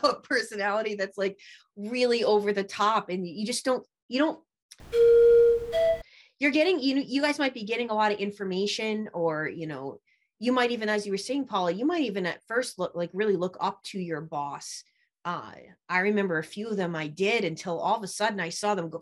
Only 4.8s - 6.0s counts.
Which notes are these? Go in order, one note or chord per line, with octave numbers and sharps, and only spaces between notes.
A#4
E5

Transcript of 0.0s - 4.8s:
a personality that's like really over the top? And you just don't you don't